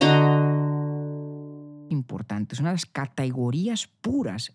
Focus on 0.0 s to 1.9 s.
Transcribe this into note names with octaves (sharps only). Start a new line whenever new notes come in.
D3 F#4 D#5 A#5